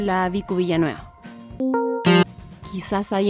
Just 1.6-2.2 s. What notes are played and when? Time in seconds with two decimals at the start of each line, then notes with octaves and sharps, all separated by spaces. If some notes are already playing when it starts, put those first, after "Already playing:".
Already playing: C4
1.74 A#4
2.06 F3 G3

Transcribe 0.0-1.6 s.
la Vicu Villanueva.